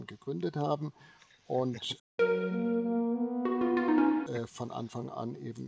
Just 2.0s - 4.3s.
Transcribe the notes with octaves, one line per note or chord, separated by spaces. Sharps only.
F#3 A#4
A#3
A#3
B3
F#4
F4
F4
D#4
C#4